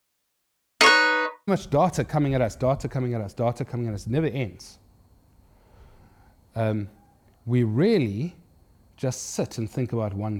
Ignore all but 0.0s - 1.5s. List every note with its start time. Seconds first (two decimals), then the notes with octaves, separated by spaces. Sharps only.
0.81 D#4
0.83 C#5
0.86 B4